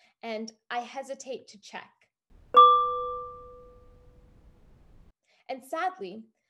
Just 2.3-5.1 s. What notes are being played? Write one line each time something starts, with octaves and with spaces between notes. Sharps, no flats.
B4 D6